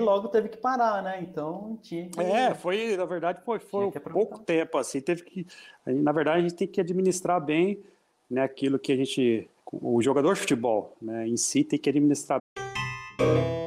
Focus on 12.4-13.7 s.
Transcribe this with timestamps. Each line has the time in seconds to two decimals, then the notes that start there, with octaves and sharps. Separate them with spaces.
12.57 G4
12.75 A5 B5 C6 D#6
13.19 B1 F2 D#3 D#5 D6
13.36 E3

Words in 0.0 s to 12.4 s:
logo teve que parar, né? Então tinha que... É, foi, na verdade, foi, foi pouco tempo, assim, teve que. Na verdade, a gente tem que administrar bem né, aquilo que a gente. O jogador de futebol né, em si tem que administrar